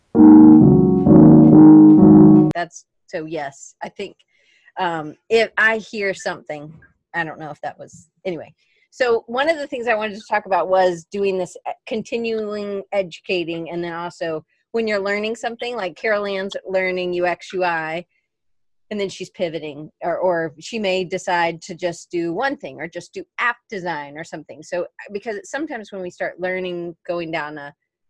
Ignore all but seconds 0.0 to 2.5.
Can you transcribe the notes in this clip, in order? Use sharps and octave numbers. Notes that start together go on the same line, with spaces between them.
G#2 D#3 A#3
C#2 C#3 F#3
G#1 G#2 F#3 A#3 C#4
G#2 D#3 G#3
G#1 G#2 F#3